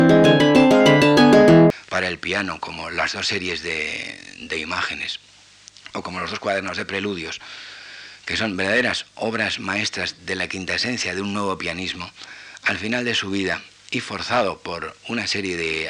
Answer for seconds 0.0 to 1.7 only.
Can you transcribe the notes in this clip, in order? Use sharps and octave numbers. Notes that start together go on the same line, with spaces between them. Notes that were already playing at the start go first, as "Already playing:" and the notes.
Already playing: E3 C4 D4
G#3
D3 G#5
D3 B5
C4 A5
G#3 F5
D3 B5
D3 A5
B3 G#5
G#3
E3